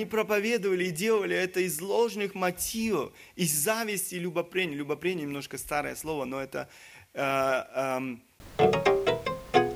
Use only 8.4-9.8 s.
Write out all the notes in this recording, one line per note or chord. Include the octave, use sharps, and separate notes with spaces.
F#2 A2 D3
C#4 A#5 D#6
C#4 D#4 G4 D#5 G5 C6
E4 A#4 B4
C5
B3 F4 G#4 F#5 G#5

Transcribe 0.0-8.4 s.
проповедовали и делали это из ложных мотивов, из зависти и любопрения. Любопрение немножко старое слово, но это э, э,